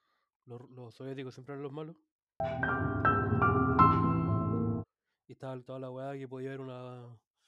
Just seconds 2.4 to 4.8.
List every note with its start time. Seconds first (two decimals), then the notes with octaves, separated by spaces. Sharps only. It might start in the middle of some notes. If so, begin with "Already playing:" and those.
Already playing: E1 E5 G5
2.56 C3
2.63 G6
2.68 D6 F6
2.81 D2
3.05 E1 E6 G6
3.30 E1
3.42 D6 F6
3.55 C3
3.79 A1 C6 E6
4.04 E3
4.28 A2
4.53 A#3